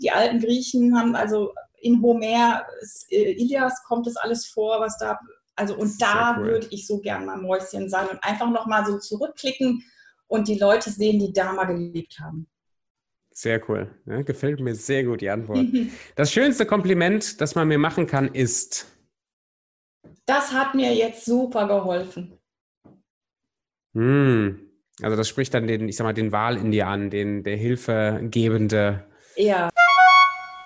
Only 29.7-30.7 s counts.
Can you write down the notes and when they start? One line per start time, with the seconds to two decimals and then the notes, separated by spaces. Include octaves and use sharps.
29.78 F5
29.88 C#6
29.97 F#5
30.07 C#6